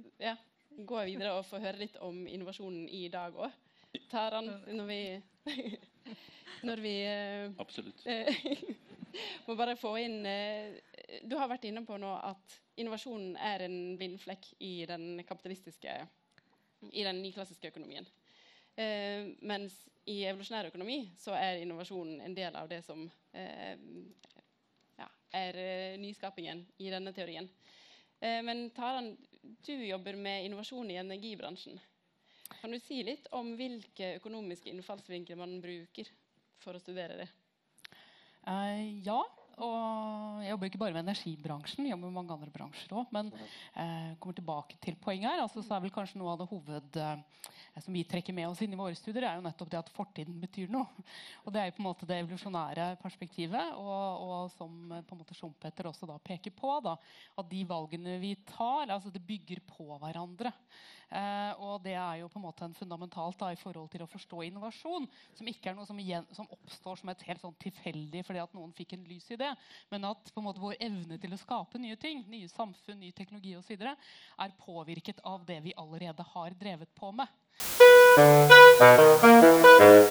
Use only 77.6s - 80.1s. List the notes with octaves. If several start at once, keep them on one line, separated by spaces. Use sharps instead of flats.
B4
D3
B4
B2
D#3
A#3
E3
B4
G#2